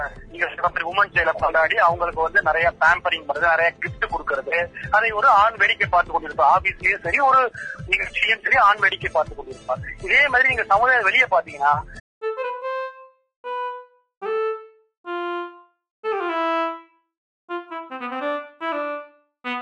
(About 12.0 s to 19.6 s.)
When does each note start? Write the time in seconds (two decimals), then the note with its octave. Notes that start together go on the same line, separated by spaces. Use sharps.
12.22 A4
12.37 C5
12.43 B4
12.63 C5
13.45 B4
14.22 G4
14.25 A4
15.06 F4
16.04 A4
16.12 G4
16.20 F4
16.29 E4
17.50 F4
17.71 E4
17.91 C4
18.01 B3
18.11 C4
18.21 D4
18.61 E4
18.72 D4
19.45 B3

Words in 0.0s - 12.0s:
நீங்க சொன்ன உமன் டேல கொண்டாடி அவங்களுக்கு வந்து நிறைய பேம்பரிங் பண்றது நிறைய கிஃப்ட் கொடுக்கறது. அதை ஒரு ஆண் வேடிக்கை பார்த்து கொண்டிருப்பார். ஆபீஸ்லயும் சரி ஒரு நிகழ்ச்சியும் சரி ஆண் வேடிக்கை பார்த்து கொண்டிருப்பார். இதே மாதிரி நீங்க சமுதாய வெளியே பாத்தீங்கன்னா